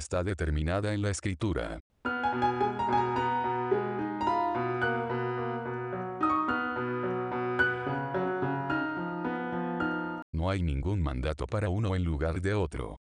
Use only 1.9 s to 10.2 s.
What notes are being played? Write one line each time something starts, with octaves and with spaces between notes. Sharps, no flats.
B3 F6
G#5
B2
G#5
G#3 G#5
A#5
B2 G#5
A#5
B3 A#5
B2
G#3
D#4
A#5
F4 B5
B2
A#3 F#6
B2
A#3
B2
F#3
D#4 D#6
C#6
B3 F6
B2
F#3
B2
B3 F#6
C#3
F#3
C#3
D#4 F6
F3
B3
F3
D#4 F6